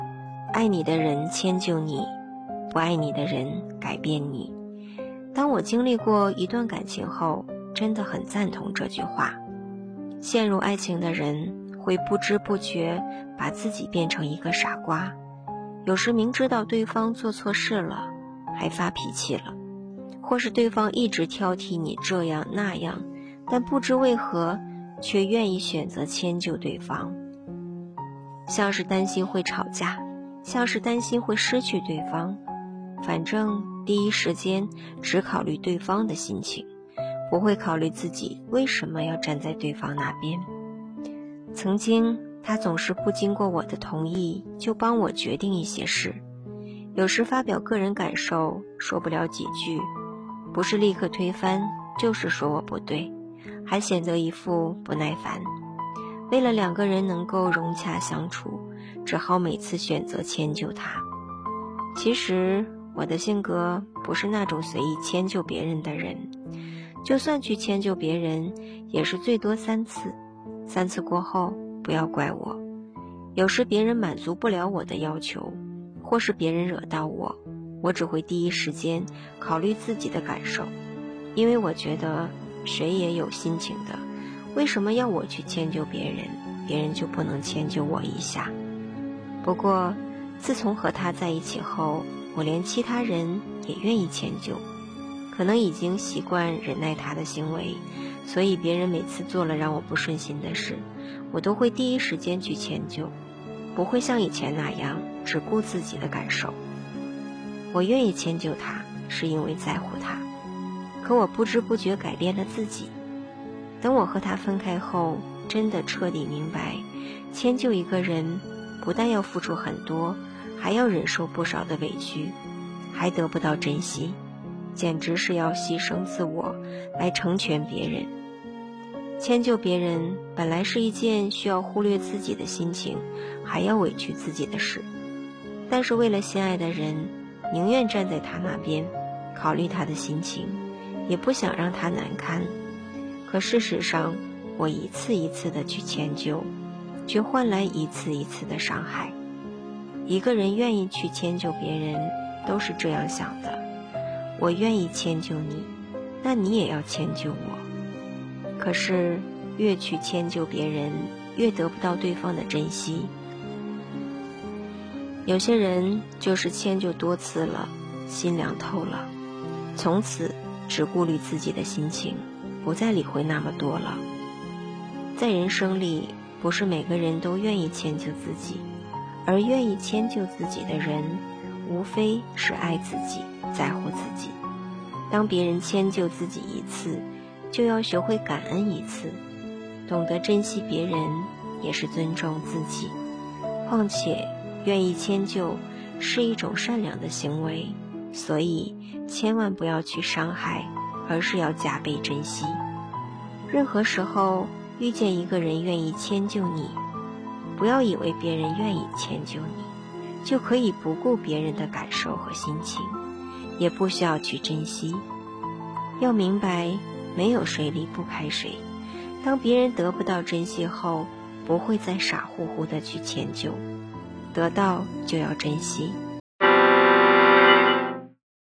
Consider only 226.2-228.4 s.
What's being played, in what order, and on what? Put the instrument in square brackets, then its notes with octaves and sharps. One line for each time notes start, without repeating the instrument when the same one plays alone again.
[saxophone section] B2 F3 G3 C4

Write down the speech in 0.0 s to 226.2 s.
爱你的人迁就你，不爱你的人改变你。当我经历过一段感情后，真的很赞同这句话。陷入爱情的人会不知不觉把自己变成一个傻瓜。有时明知道对方做错事了，还发脾气了，或是对方一直挑剔你这样那样，但不知为何却愿意选择迁就对方，像是担心会吵架，像是担心会失去对方，反正第一时间只考虑对方的心情，不会考虑自己为什么要站在对方那边。曾经。他总是不经过我的同意就帮我决定一些事，有时发表个人感受说不了几句，不是立刻推翻，就是说我不对，还显得一副不耐烦。为了两个人能够融洽相处，只好每次选择迁就他。其实我的性格不是那种随意迁就别人的人，就算去迁就别人，也是最多三次，三次过后。不要怪我，有时别人满足不了我的要求，或是别人惹到我，我只会第一时间考虑自己的感受，因为我觉得谁也有心情的，为什么要我去迁就别人，别人就不能迁就我一下？不过自从和他在一起后，我连其他人也愿意迁就，可能已经习惯忍耐他的行为，所以别人每次做了让我不顺心的事。我都会第一时间去迁就，不会像以前那样只顾自己的感受。我愿意迁就他，是因为在乎他。可我不知不觉改变了自己。等我和他分开后，真的彻底明白，迁就一个人，不但要付出很多，还要忍受不少的委屈，还得不到珍惜，简直是要牺牲自我来成全别人。迁就别人本来是一件需要忽略自己的心情，还要委屈自己的事，但是为了心爱的人，宁愿站在他那边，考虑他的心情，也不想让他难堪。可事实上，我一次一次的去迁就，却换来一次一次的伤害。一个人愿意去迁就别人，都是这样想的：我愿意迁就你，那你也要迁就我。可是，越去迁就别人，越得不到对方的珍惜。有些人就是迁就多次了，心凉透了，从此只顾虑自己的心情，不再理会那么多了。在人生里，不是每个人都愿意迁就自己，而愿意迁就自己的人，无非是爱自己，在乎自己。当别人迁就自己一次，就要学会感恩一次，懂得珍惜别人，也是尊重自己。况且，愿意迁就是一种善良的行为，所以千万不要去伤害，而是要加倍珍惜。任何时候遇见一个人愿意迁就你，不要以为别人愿意迁就你，就可以不顾别人的感受和心情，也不需要去珍惜。要明白。没有谁离不开谁。当别人得不到珍惜后，不会再傻乎乎的去迁就。得到就要珍惜，